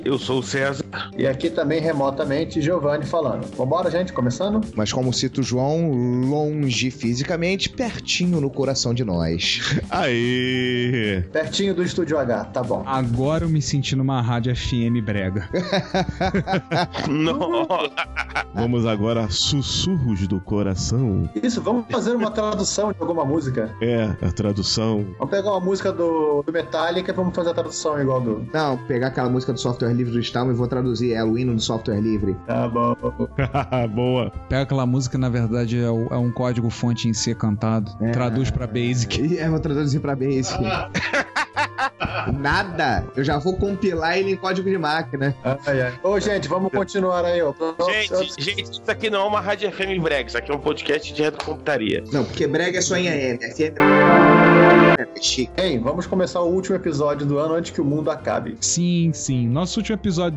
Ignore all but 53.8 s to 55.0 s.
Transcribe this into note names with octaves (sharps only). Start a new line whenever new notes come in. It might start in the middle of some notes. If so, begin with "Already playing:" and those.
Already playing: D3 G3 D4 A4 C5
E3 A3 D4 F4 C5